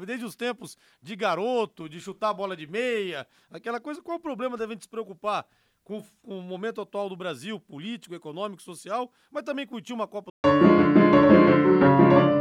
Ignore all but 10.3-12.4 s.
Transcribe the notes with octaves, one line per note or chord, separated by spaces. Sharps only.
D3 C#5
F3 G#3
D3
F3 G#3
D3 C#5
C#5
F3 G#3 C5
D3 C5
F#3
C#3 C#5
F3 G#3
C#5
D3 D5